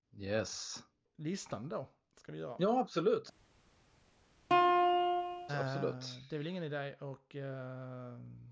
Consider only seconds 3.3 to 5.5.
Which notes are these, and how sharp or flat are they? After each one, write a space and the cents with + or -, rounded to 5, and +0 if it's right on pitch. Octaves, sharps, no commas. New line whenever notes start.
F4 +25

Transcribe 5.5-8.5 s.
absolut. Uh, det är väl ingen idé att uh,